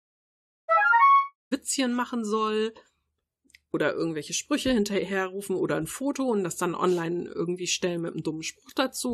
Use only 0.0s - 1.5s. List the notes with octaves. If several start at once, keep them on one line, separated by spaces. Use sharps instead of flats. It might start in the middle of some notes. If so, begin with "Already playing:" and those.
E5
G#5
F6
A#5
C#6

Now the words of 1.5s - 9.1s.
Witzchen machen soll oder irgendwelche Sprüche hinterherrufen oder ein Foto und das dann online irgendwie stellen mit einem dummen Spruch dazu